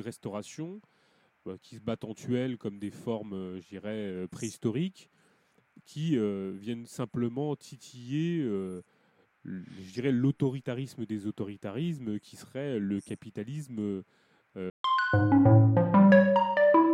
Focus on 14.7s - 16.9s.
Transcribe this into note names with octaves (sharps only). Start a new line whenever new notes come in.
C6
F#6
G#2
C#4
A2
F3
G3
C#5
A#5
D5
E4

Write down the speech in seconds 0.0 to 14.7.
restauration bah, qui se battent en tuelle comme des formes, euh, je dirais, euh, préhistoriques, qui euh, viennent simplement titiller, je dirais, l'autoritarisme des autoritarismes, qui serait le capitalisme